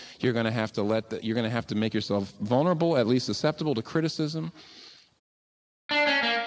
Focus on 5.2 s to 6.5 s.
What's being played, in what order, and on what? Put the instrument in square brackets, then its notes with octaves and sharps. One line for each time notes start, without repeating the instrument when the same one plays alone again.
[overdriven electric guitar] D4
C#4
A#3